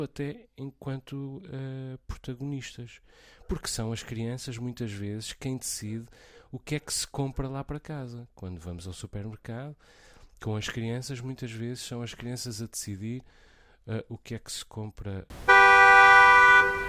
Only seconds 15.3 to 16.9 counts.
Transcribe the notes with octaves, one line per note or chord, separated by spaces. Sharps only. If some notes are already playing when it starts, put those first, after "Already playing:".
G4 B4 G5